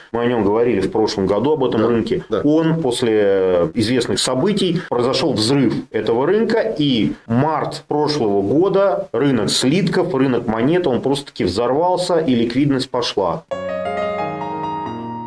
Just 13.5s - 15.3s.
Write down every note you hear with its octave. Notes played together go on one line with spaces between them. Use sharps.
F#2 C#5
D#5
G#3 F5
D#5
F5
D#3 G#5
A#5
D#3
A#5
A#2 A#5